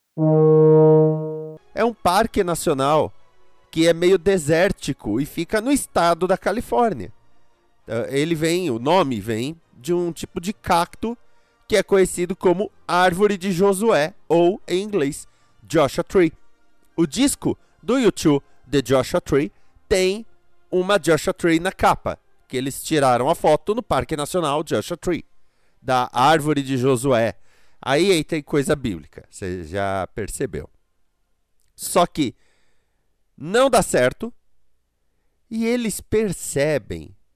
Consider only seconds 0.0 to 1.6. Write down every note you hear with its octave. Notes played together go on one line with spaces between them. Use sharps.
D#3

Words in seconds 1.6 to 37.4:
é um parque nacional que é meio desértico e fica no estado da Califórnia. Ele vem, o nome vem de um tipo de cacto que é conhecido como Árvore de Josué, ou em inglês, Joshua Tree. O disco do YouTube, The Joshua Tree, tem uma Joshua Tree na capa, que eles tiraram a foto no Parque Nacional Joshua Tree, da Árvore de Josué. Aí, aí tem coisa bíblica, você já percebeu. Só que não dá certo e eles percebem,